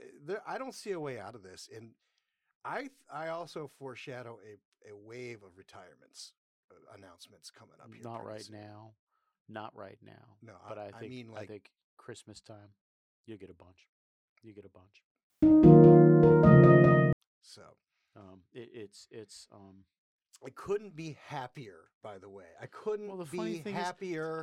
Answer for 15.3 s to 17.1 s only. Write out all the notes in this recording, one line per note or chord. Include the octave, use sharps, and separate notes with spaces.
D#4
D#3 F#3 A#3 F4
F4
A#4
C#3 F3 A3 D#5
D#5
D#5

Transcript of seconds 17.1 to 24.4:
so. Um, it, it's it's um. I couldn't be happier. By the way, I couldn't Well, the funny be thing is- happier.